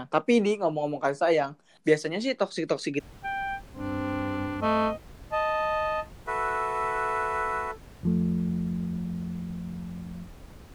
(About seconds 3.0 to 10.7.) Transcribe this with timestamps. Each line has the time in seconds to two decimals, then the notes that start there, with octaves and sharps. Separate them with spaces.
3.24 G5
3.75 G2 C4 D4
4.62 A3 D#5
5.32 D#5 A5
6.27 F#4 A4 B4 E5
8.03 F2 F3 A3